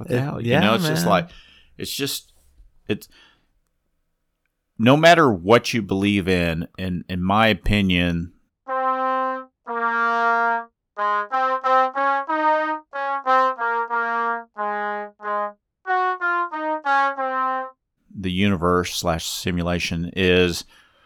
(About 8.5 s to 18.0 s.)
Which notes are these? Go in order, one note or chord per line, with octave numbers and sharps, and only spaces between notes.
C4
A#3
G#3
C4
C4
C#4
D#4
C#4
C4
A#3
A#3
G#3
G#3
F#4
F4
D#4
C#4
C4